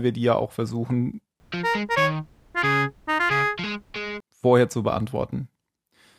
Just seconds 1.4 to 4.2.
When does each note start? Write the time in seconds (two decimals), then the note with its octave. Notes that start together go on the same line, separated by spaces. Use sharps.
1.53 F3
1.64 A#4
1.75 G#3
1.90 A#4
1.97 D#3 C#5
2.56 F4
2.63 C#3 G#4
3.08 D#4
3.19 F4
3.30 C#3 G#4
3.59 F3
3.64 G#3
3.96 G#3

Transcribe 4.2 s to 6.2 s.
vorher zu beantworten.